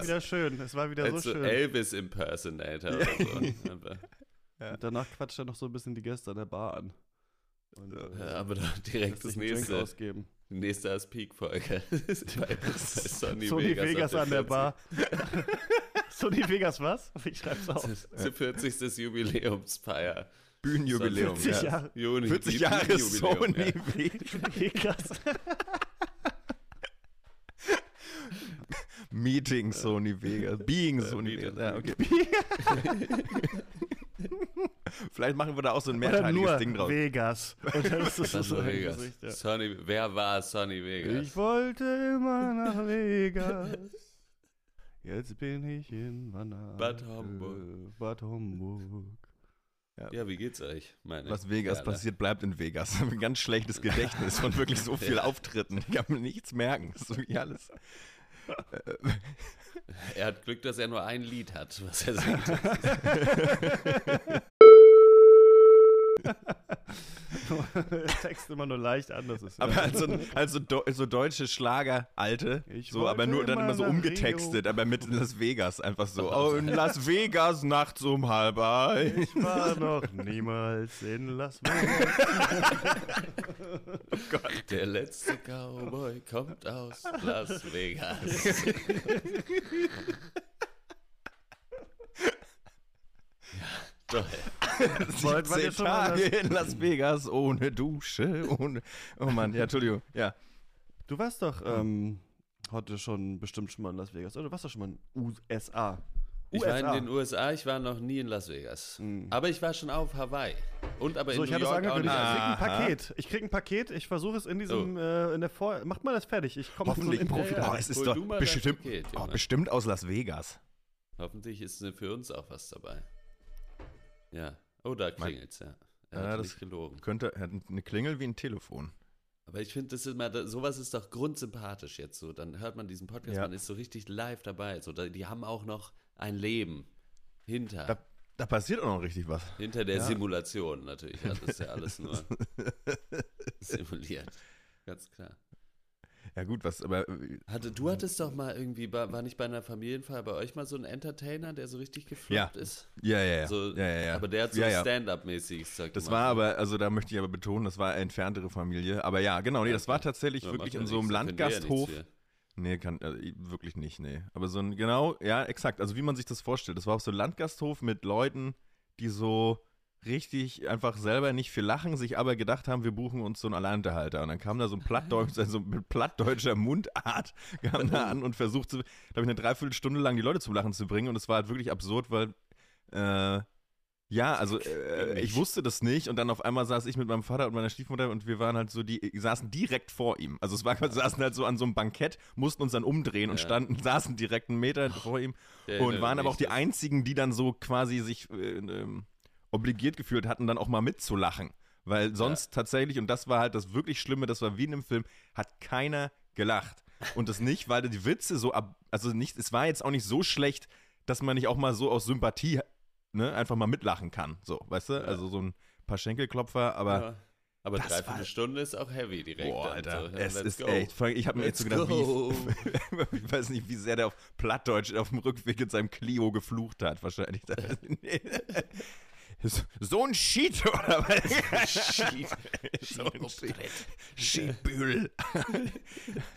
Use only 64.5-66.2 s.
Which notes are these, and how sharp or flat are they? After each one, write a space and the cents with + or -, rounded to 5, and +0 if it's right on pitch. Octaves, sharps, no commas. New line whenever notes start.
A4 +0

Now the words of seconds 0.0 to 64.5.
wieder schön, es war wieder Als so schön. Elvis Impersonator oder so. Aber, Und danach quatscht er noch so ein bisschen die Gäste an der Bar an. Und, äh, ja, aber doch direkt das nächste, ausgeben. die nächste als Peak-Folge. Sonny, Sony Vegas, Vegas, an der 40. Bar. Sony Vegas was? Ich schreib's auf. Das 40. Jubiläumsfeier. Bühnenjubiläum. 40 ja. Jahre Juni, 40 die Jahre Sony ja. Vegas. Meeting Sony Vegas. Being Sony Meeting. Vegas. Ja, okay. Vielleicht machen wir da auch so ein Oder mehrteiliges nur Ding draus. Vegas. Und dann ist das Das so Vegas. Gesicht, ja. Sonny, wer war Sonny Vegas? Ich wollte immer nach Vegas. Jetzt bin ich in Manhattan. Bad Homburg. Bad Homburg. ja, wie geht's euch? Meine Was Vegas Kerle? passiert, bleibt in Vegas. Ein ganz schlechtes Gedächtnis von wirklich so viel Auftritten. Ich kann mir nichts merken. Das ist wirklich alles. Er hat Glück, dass er nur ein Lied hat, was er singt.